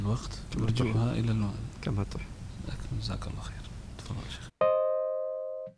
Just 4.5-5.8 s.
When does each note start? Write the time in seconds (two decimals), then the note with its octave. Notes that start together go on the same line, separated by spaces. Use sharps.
4.61 C5 D#5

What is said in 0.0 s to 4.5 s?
الوقت نرجعها إلى ألو... كما تحب. جزاك الله خير. تفضل شيخ.